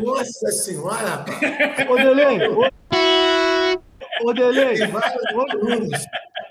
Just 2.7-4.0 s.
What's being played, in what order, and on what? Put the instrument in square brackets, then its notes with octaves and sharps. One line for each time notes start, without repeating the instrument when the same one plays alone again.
[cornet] E4 [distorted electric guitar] F#4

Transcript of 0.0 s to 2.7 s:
Nossa Senhora, rapaz. Ô, Delei,